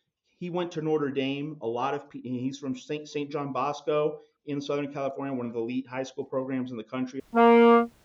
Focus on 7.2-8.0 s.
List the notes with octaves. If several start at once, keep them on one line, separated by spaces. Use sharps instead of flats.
A#3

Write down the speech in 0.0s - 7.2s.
He went to Notre Dame. A lot of he's from. St. John Bosco in Southern California, one of the elite high school programs in the country,